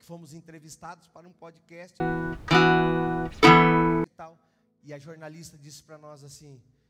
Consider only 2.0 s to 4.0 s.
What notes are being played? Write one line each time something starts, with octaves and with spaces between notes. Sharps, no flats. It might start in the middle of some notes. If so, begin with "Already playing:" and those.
Already playing: E3 B3 F#4
E3 B3 F#4
E3 B3 E4 A4